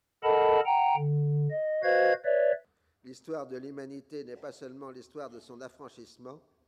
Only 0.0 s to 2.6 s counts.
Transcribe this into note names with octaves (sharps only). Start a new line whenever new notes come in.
A4 A#4 D#5 F#5 A5 B5
F#5 G5 A#5
D3
D#5
F#4 B4 C5 D#5 F5 G#6
B4 C#5 D5 E5